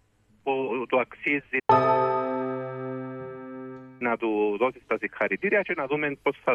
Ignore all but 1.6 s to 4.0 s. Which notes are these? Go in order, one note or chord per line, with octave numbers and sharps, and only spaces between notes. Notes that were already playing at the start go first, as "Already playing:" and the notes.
C3 A4 E5 A5 D#6